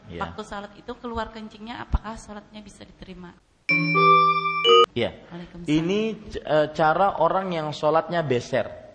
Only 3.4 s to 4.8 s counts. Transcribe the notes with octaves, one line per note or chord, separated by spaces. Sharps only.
E3 D4 D7
G4 B4 D6
A#3 F#4 A#4 D#6 F#7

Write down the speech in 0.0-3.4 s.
Ya. Waktu sholat itu keluar kencingnya, apakah sholatnya bisa diterima?